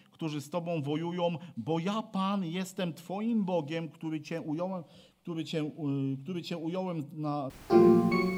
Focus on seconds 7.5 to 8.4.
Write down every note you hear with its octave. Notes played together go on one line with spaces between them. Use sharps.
A#2 F3 F#3 A3 F4 G4
F#3 C#6 C#7